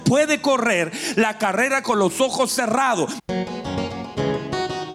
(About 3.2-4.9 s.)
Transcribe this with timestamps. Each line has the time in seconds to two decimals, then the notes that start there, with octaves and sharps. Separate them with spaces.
3.29 F#3 A#3
3.47 G#3 B3
3.64 F#2 D#3 A#3 C#4
3.78 A#3 C#4
3.90 F#3 A#3
4.04 G#3
4.17 D#2 C#3 E3 G#3
4.34 G#3
4.52 D#4 F#4
4.70 D#3 D#4 F#4